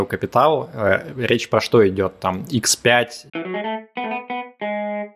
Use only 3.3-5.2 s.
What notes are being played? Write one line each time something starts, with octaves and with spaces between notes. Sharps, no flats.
E3
F#3
G#3
A3
B3
A3
B3
B3
G#3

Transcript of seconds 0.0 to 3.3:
капитал. Э, речь про что идет? Там x5